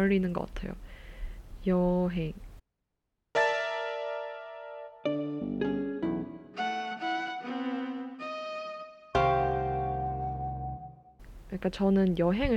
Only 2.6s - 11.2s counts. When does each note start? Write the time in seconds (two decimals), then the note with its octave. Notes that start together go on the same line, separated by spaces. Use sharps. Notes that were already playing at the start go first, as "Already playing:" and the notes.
3.35 A#4 D5 E5 A5 A6
5.05 D3 D5
5.41 G1
5.61 C#4 G#4
6.03 B1 E2 E4
6.55 A3 F#5
6.99 E4 F#5
7.41 B3 C4
8.19 D#5
9.15 C2 D#3 G4 C5 F5 C#6
9.38 F#5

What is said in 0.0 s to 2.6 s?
어울리는 것 같아요. 여행.